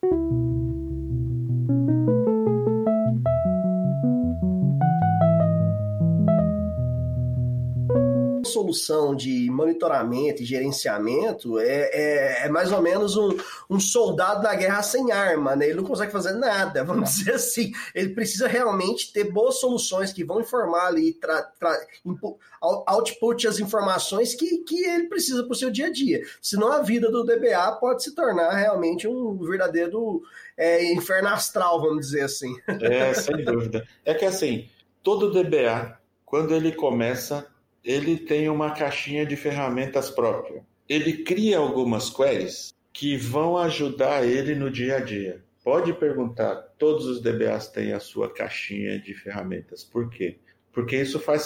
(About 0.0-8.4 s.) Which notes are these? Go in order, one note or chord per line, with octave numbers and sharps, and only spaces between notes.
F#4
C#2 E4
B2
C#2
C#2
C#2
B2
B2
B2
B2 C#4
B2 D#4
A3 B4
A3 A4
B2 G#4
A3 A4
A3 E5
B2
E2 E5
F#3
F#3
C#3
B3
E2
F#3
C#3
E3 F#5
G#2 F#5
E3 E5
G#2 D#5
G#2
G#2
E3
G#3
E5
E2 D#5
E2
B2
E2
B2
B2
E2
B2
B4
B3 C#5
B3